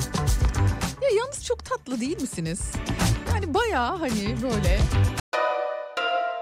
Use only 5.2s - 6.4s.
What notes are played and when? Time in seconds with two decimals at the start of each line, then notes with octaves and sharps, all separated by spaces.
5.33 B4 D5 D#5 F#5
5.97 A#4 C5 E5 F5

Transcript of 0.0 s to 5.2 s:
Ya yalnız çok tatlı değil misiniz? Yani bayağı hani böyle